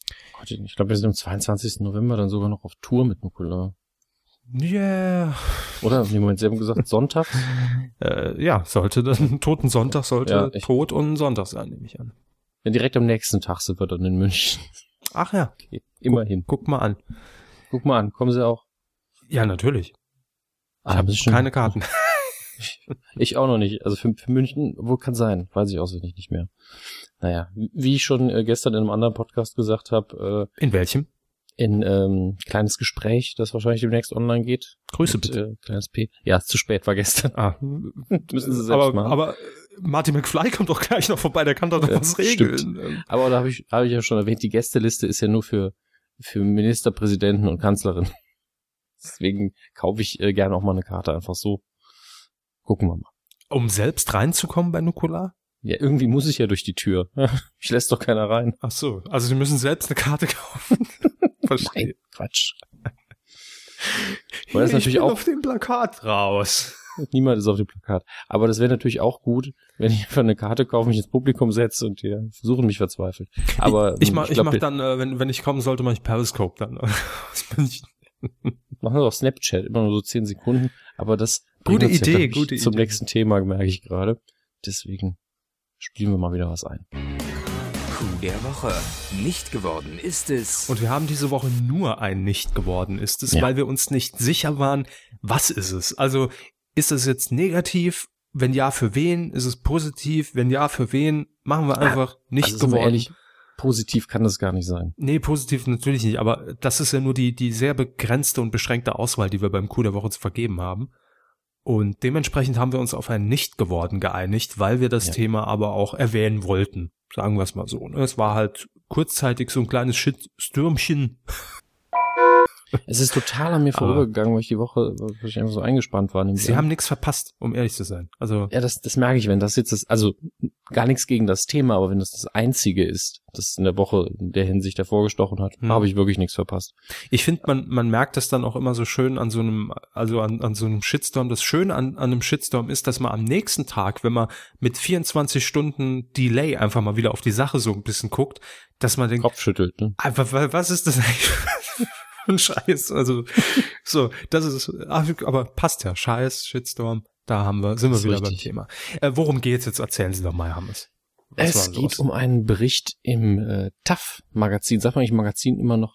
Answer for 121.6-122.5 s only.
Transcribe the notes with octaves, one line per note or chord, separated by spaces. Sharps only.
F5 B5 D7
F4 B4